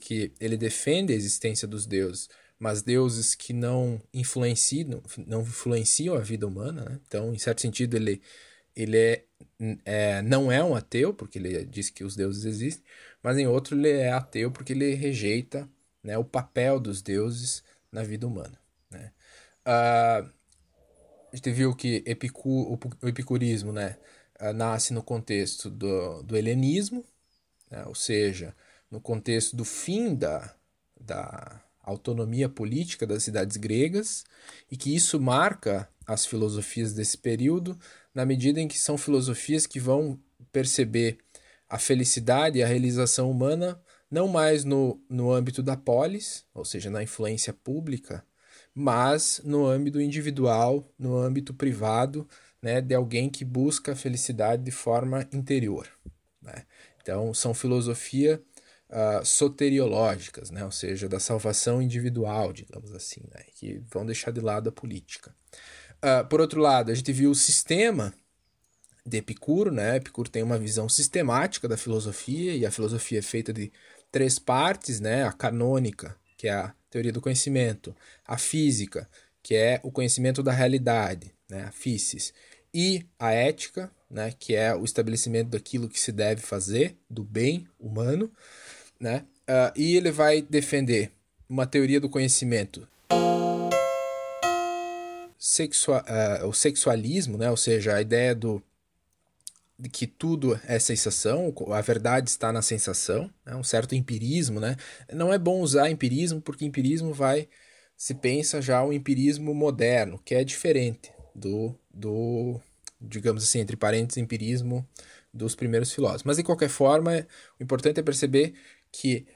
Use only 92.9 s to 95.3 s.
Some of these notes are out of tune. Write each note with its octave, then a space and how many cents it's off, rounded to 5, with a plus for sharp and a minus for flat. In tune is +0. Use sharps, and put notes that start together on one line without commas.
F3 -10 A#3 +0 G#4 +0
C5 +45 E5 +35
F4 +0 E5 -45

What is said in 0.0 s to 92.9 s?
que ele defende a existência dos deuses, mas deuses que não influenciam, não influenciam a vida humana, né? Então, em certo sentido, ele ele é, é, não é um ateu, porque ele diz que os deuses existem, mas em outro ele é ateu porque ele rejeita né, o papel dos deuses na vida humana. Né? Uh, a gente viu que Epicu, o epicurismo né, uh, nasce no contexto do, do helenismo, né, ou seja, no contexto do fim da, da autonomia política das cidades gregas, e que isso marca as filosofias desse período, na medida em que são filosofias que vão perceber a felicidade e a realização humana não mais no, no âmbito da polis, ou seja, na influência pública, mas no âmbito individual, no âmbito privado, né, de alguém que busca a felicidade de forma interior. Né? Então, são filosofia uh, soteriológicas, né, ou seja, da salvação individual, digamos assim, né, que vão deixar de lado a política. Uh, por outro lado, a gente viu o sistema de Epicuro, né? Epicuro tem uma visão sistemática da filosofia e a filosofia é feita de três partes, né? A canônica, que é a teoria do conhecimento, a física, que é o conhecimento da realidade, né? A physis, e a ética, né? Que é o estabelecimento daquilo que se deve fazer, do bem humano, né? Uh, e ele vai defender uma teoria do conhecimento,